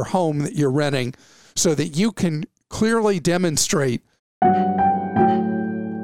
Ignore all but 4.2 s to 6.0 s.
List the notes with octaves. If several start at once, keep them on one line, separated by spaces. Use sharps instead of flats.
G2 F#3 F#5
G5
A2 F#3 G5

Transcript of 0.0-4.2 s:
home that you're renting so that you can clearly demonstrate